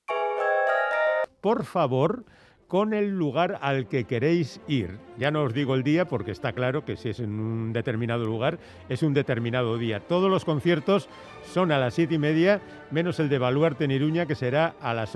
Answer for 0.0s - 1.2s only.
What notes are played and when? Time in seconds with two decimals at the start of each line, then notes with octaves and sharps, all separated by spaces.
0.08 G#4 B4 E5 G#5 C#6 D7
0.37 C5 D#5 G5 E6 G#6
0.66 D5 E5 G#5 D#6 F6 A#6
0.91 D#5 A#5 A#6 D7
1.07 C5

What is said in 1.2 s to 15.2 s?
Por favor, con el lugar al que queréis ir. Ya no os digo el día porque está claro que si es en un determinado lugar, es un determinado día. Todos los conciertos son a las siete y media, menos el de Baluarte en que será a las